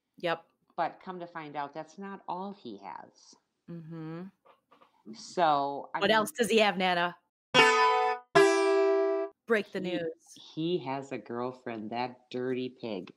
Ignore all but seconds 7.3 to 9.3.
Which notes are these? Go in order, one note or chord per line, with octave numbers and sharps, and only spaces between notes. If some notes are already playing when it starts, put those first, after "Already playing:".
B3 A4
E4 G4